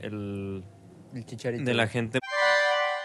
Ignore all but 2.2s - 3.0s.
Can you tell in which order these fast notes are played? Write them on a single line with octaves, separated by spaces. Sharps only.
G5 C6 D5 B5 F#5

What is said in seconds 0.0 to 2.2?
el, El chicharito. de la gente